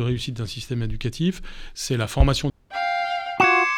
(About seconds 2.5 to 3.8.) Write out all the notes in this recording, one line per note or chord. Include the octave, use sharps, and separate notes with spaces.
F5 G5
F4 F#4 C6 D6 G#6 C#7 E7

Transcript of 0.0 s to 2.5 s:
réussite d'un système éducatif, c'est la formation